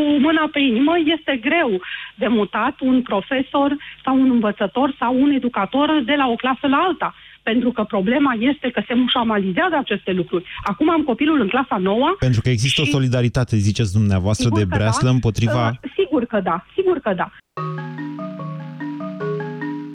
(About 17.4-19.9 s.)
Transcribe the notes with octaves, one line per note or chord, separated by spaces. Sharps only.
D#3 F#4
B3
D4
F#3
D#3
B3
D4
F#3
D#3 G#4
B3
D4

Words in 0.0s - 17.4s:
mâna pe inimă, este greu de mutat un profesor sau un învățător sau un educator de la o clasă la alta. Pentru că problema este că se mușamalizează aceste lucruri. Acum am copilul în clasa nouă. Pentru că există o solidaritate, ziceți dumneavoastră, Sigur de că breaslă da. împotriva... Uh, sigur că da, sigur că da.